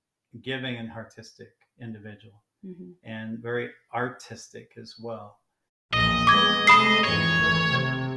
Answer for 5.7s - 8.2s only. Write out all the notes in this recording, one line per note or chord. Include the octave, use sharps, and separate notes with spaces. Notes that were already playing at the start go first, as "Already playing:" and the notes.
A#1 E2 A#2 D#5
G#3 B3 D6 G#6
C3 G#3 A3 B5 D#6 C7
F2 G#2 E3 C#5
G#1 E3 A3
C3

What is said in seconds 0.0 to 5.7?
giving and artistic individual, Mm-hmm. and very artistic as well.